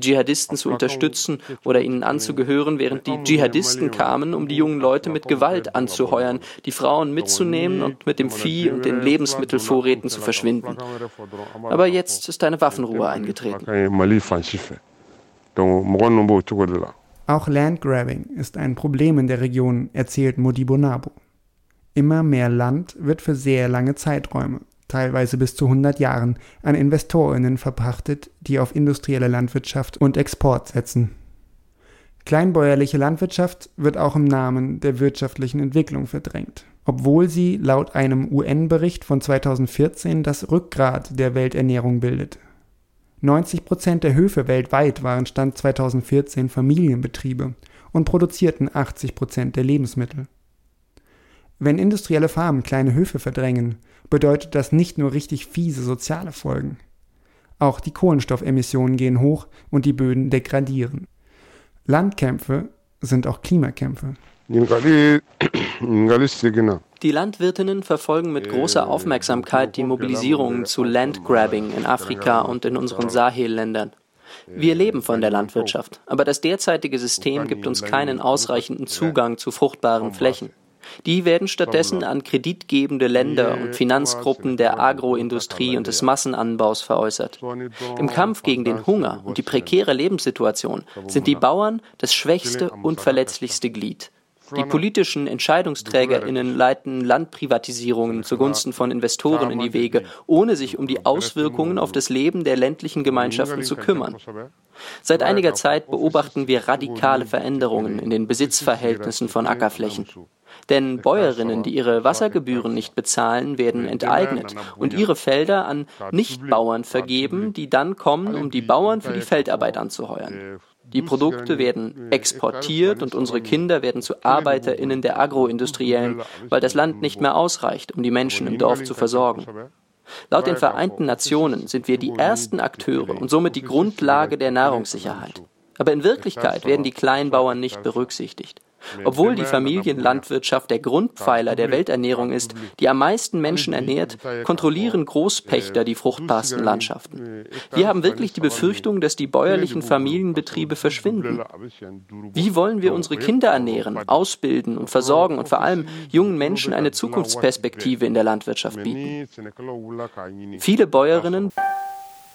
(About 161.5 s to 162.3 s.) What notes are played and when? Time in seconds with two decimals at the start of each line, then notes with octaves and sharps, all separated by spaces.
161.58 G5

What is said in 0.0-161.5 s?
Dschihadisten zu unterstützen oder ihnen anzugehören, während die Dschihadisten kamen, um die jungen Leute mit Gewalt anzuheuern, die Frauen mitzunehmen und mit dem Vieh und den Lebensmittelvorräten zu verschwinden. Aber jetzt ist eine Waffenruhe eingetreten. Auch Landgrabbing ist ein Problem in der Region, erzählt Modibo Nabo. Immer mehr Land wird für sehr lange Zeiträume teilweise bis zu 100 Jahren, an Investorinnen verpachtet, die auf industrielle Landwirtschaft und Export setzen. Kleinbäuerliche Landwirtschaft wird auch im Namen der wirtschaftlichen Entwicklung verdrängt, obwohl sie laut einem UN-Bericht von 2014 das Rückgrat der Welternährung bildet. 90 Prozent der Höfe weltweit waren Stand 2014 Familienbetriebe und produzierten 80 Prozent der Lebensmittel. Wenn industrielle Farmen kleine Höfe verdrängen, bedeutet das nicht nur richtig fiese soziale Folgen. Auch die Kohlenstoffemissionen gehen hoch und die Böden degradieren. Landkämpfe sind auch Klimakämpfe. Die Landwirtinnen verfolgen mit großer Aufmerksamkeit die Mobilisierungen zu Landgrabbing in Afrika und in unseren Sahelländern. Wir leben von der Landwirtschaft, aber das derzeitige System gibt uns keinen ausreichenden Zugang zu fruchtbaren Flächen. Die werden stattdessen an kreditgebende Länder und Finanzgruppen der Agroindustrie und des Massenanbaus veräußert. Im Kampf gegen den Hunger und die prekäre Lebenssituation sind die Bauern das schwächste und verletzlichste Glied. Die politischen EntscheidungsträgerInnen leiten Landprivatisierungen zugunsten von Investoren in die Wege, ohne sich um die Auswirkungen auf das Leben der ländlichen Gemeinschaften zu kümmern. Seit einiger Zeit beobachten wir radikale Veränderungen in den Besitzverhältnissen von Ackerflächen. Denn Bäuerinnen, die ihre Wassergebühren nicht bezahlen, werden enteignet und ihre Felder an Nichtbauern vergeben, die dann kommen, um die Bauern für die Feldarbeit anzuheuern. Die Produkte werden exportiert und unsere Kinder werden zu Arbeiterinnen der Agroindustriellen, weil das Land nicht mehr ausreicht, um die Menschen im Dorf zu versorgen. Laut den Vereinten Nationen sind wir die ersten Akteure und somit die Grundlage der Nahrungssicherheit. Aber in Wirklichkeit werden die Kleinbauern nicht berücksichtigt. Obwohl die Familienlandwirtschaft der Grundpfeiler der Welternährung ist, die am meisten Menschen ernährt, kontrollieren Großpächter die fruchtbarsten Landschaften. Wir haben wirklich die Befürchtung, dass die bäuerlichen Familienbetriebe verschwinden. Wie wollen wir unsere Kinder ernähren, ausbilden und versorgen und vor allem jungen Menschen eine Zukunftsperspektive in der Landwirtschaft bieten? Viele Bäuerinnen